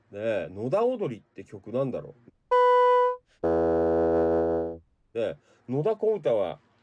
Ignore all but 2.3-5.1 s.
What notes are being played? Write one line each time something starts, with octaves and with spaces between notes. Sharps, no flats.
B4
E2